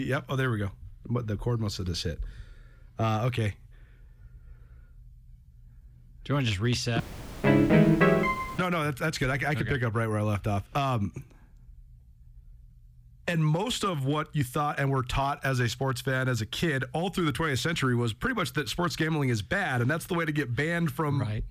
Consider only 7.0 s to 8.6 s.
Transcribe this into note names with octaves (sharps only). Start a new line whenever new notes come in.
G#2 C#3 D4 E4
D#3 E3 G#3 A3 D#4 E4
E3 F#3 G#3 G4 C#5 E5
C6 C7